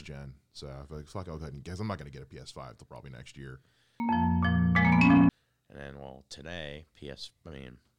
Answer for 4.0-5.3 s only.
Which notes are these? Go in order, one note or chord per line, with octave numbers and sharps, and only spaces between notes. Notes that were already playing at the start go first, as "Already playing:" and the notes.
Already playing: A#3
F2 F3
A#2 F3
A#2 F3 G#3
A#3
B3
C#4
A#2 F3